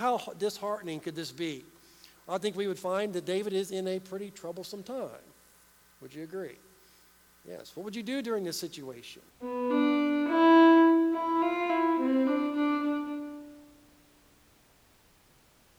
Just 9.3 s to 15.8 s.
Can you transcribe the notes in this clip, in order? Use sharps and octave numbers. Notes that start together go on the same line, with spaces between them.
B3
D4
E4
E4
F4
E4
C4
D4
D4
D4